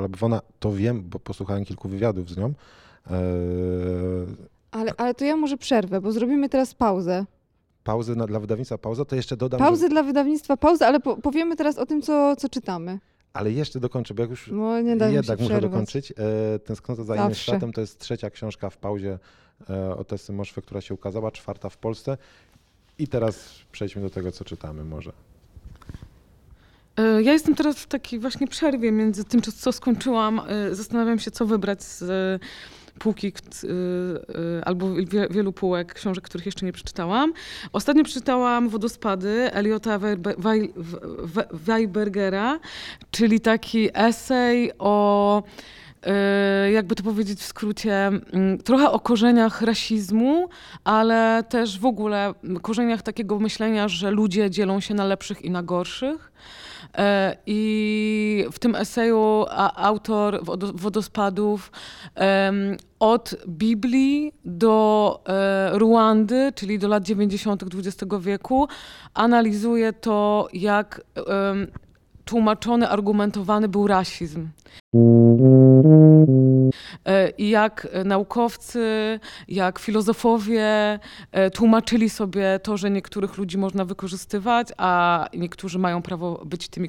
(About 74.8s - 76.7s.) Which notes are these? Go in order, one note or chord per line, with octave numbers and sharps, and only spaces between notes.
A#2
C3
D#3
C3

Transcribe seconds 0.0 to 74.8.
Labwona, to wiem, bo posłuchałem kilku wywiadów z nią. E, ale, ale to ja może przerwę, bo zrobimy teraz pauzę. Pauzę na, dla wydawnictwa, pauzę, to jeszcze dodam. Pauzę że... dla wydawnictwa, pauzę, ale po, powiemy teraz o tym, co, co czytamy. Ale jeszcze dokończę, bo jak już no, nie da jednak muszę przerwać. dokończyć. E, Tęsknota za innym światem to jest trzecia książka w pauzie e, o Tessy Moszwe, która się ukazała, czwarta w Polsce. I teraz przejdźmy do tego, co czytamy może. E, ja jestem teraz w takiej właśnie przerwie między tym, co skończyłam. E, zastanawiam się, co wybrać z półki y, y, albo wielu półek książek, których jeszcze nie przeczytałam. Ostatnio przeczytałam Wodospady Eliota Weibergera, czyli taki esej o y, jakby to powiedzieć w skrócie, mm, trochę o korzeniach rasizmu, ale też w ogóle korzeniach takiego myślenia, że ludzie dzielą się na lepszych i na gorszych. E, I w tym eseju autor wodospadów od Biblii do e, Ruandy, czyli do lat 90. XX wieku, analizuje to, jak tłumaczony, argumentowany był rasizm.